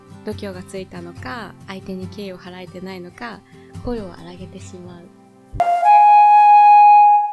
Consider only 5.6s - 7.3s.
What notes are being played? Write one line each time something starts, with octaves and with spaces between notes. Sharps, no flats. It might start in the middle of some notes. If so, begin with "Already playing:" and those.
Already playing: F5
G#5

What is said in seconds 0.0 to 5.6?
度胸がついたのか、相手に敬意を払えてないのか、声を荒げてしまう。